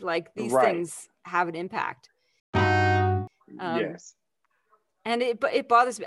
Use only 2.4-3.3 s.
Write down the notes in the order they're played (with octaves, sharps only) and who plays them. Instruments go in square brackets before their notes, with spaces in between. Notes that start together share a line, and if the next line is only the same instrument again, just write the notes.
[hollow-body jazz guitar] G2 B5 [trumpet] D#4 [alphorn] F#4